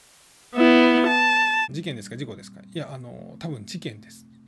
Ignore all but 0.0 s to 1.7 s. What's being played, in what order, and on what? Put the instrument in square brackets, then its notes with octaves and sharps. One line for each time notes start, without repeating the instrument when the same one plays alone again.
[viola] B3 E4
A5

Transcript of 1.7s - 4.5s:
事件ですか？事故ですか？いや、あの、多分事件です。